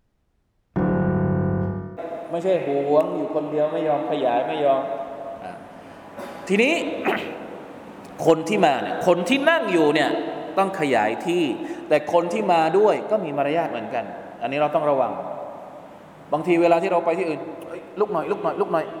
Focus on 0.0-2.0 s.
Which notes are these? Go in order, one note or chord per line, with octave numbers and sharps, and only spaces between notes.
D1 G1 G2